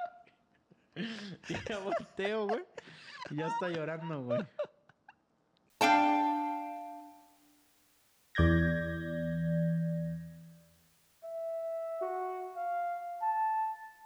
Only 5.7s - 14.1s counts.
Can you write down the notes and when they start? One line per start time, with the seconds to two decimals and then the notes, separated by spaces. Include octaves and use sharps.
5.81 D4 F5 G5 A5
8.35 E2 D5 G6 G#6 A#6
11.24 E5
12.01 F#4
12.56 F5
13.22 A5